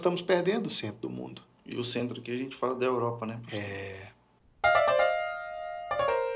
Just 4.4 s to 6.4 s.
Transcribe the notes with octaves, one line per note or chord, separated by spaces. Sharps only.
D#5 F5
D5 E5
C5 D5
D#5 F5
D5
C#5
A#4 C5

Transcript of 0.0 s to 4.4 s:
estamos perdendo o centro do mundo. E o centro que a gente fala da Europa, né? É.